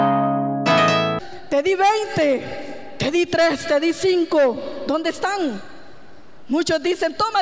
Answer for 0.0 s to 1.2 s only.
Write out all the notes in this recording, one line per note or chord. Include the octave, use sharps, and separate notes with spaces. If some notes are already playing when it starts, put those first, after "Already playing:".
Already playing: C#3 G#3 D#4 D#5
A2 E3 B3 E4 E5
D#5
E5